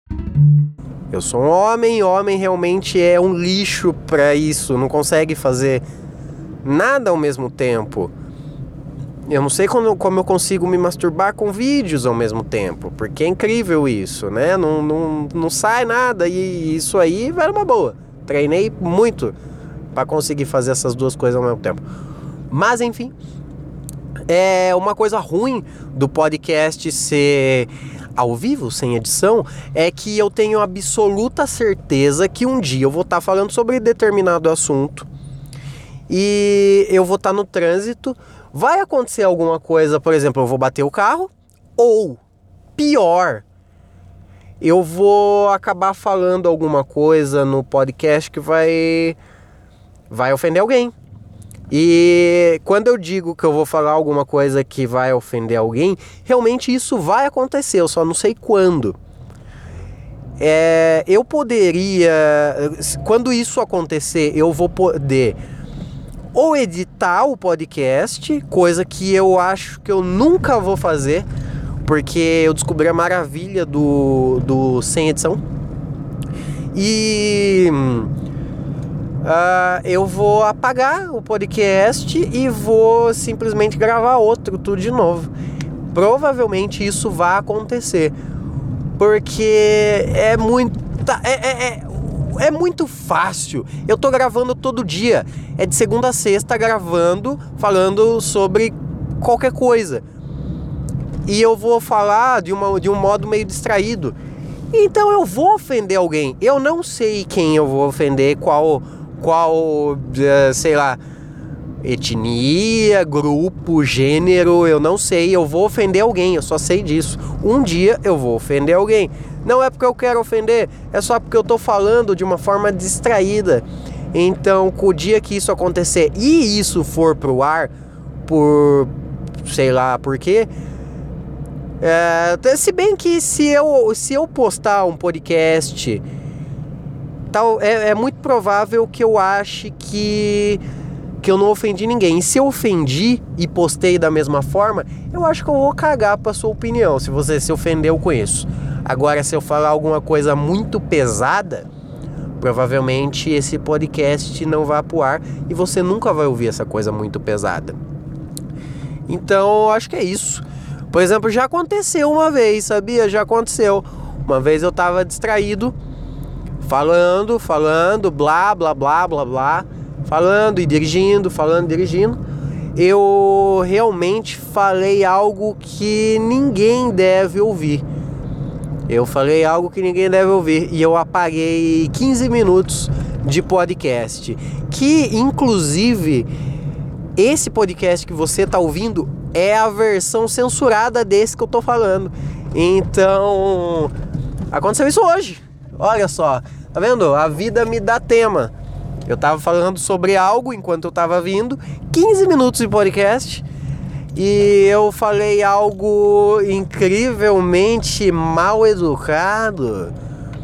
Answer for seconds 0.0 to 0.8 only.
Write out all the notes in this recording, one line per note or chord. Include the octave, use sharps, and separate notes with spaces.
D#4
E4
F#3
D3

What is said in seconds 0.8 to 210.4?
eu sou um homem, homem realmente é um lixo para isso, não consegue fazer nada ao mesmo tempo. Eu não sei como, como eu consigo me masturbar com vídeos ao mesmo tempo, porque é incrível isso, né? Não, não, não sai nada e isso aí vai uma boa. Treinei muito para conseguir fazer essas duas coisas ao mesmo tempo. Mas enfim, é uma coisa ruim do podcast ser ao vivo, sem edição, é que eu tenho absoluta certeza que um dia eu vou estar tá falando sobre determinado assunto e eu vou estar tá no trânsito, vai acontecer alguma coisa, por exemplo, eu vou bater o carro ou pior, eu vou acabar falando alguma coisa no podcast que vai vai ofender alguém. E quando eu digo que eu vou falar alguma coisa que vai ofender alguém, realmente isso vai acontecer, eu só não sei quando. É, eu poderia, quando isso acontecer, eu vou poder ou editar o podcast, coisa que eu acho que eu nunca vou fazer, porque eu descobri a maravilha do, do sem edição. E uh, eu vou apagar o podcast e vou simplesmente gravar outro, tudo de novo. Provavelmente isso vai acontecer, porque é muito. É, é, é, é muito fácil. Eu tô gravando todo dia. É de segunda a sexta gravando, falando sobre qualquer coisa. E eu vou falar de, uma, de um modo meio distraído. Então eu vou ofender alguém. Eu não sei quem eu vou ofender, qual qual, eh, sei lá, etnia, grupo, gênero, eu não sei, eu vou ofender alguém, eu só sei disso. Um dia eu vou ofender alguém. Não é porque eu quero ofender, é só porque eu tô falando de uma forma distraída. Então, com o dia que isso acontecer e isso for pro ar, por sei lá por quê. É, se bem que se eu, se eu postar um podcast tal, é, é muito provável que eu ache que que eu não ofendi ninguém. E se eu ofendi e postei da mesma forma, eu acho que eu vou cagar pra sua opinião. Se você se ofendeu com isso. Agora, se eu falar alguma coisa muito pesada, provavelmente esse podcast não vai pro ar e você nunca vai ouvir essa coisa muito pesada. Então, acho que é isso. Por exemplo, já aconteceu uma vez, sabia? Já aconteceu. Uma vez eu tava distraído falando, falando, blá, blá, blá, blá, blá, falando e dirigindo, falando e dirigindo. Eu realmente falei algo que ninguém deve ouvir. Eu falei algo que ninguém deve ouvir e eu apaguei 15 minutos de podcast. Que inclusive esse podcast que você está ouvindo é a versão censurada desse que eu tô falando. Então, aconteceu isso hoje. Olha só, Tá vendo? A vida me dá tema. Eu tava falando sobre algo enquanto eu tava vindo, 15 minutos de podcast, e eu falei algo incrivelmente mal educado,